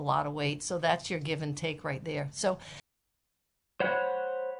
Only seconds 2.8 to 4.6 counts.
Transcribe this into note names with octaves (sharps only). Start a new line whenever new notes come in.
C5 C#5 F#5 B5 F#6